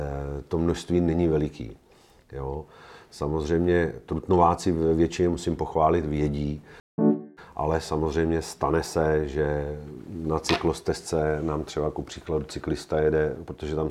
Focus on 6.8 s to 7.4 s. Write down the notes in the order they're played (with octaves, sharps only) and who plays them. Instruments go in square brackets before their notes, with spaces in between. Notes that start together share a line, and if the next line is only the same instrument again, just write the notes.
[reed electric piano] E3 A3 D4 F#4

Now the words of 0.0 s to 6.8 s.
to množství není veliký. Jo. Samozřejmě Trutnováci ve většině musím pochválit vědí,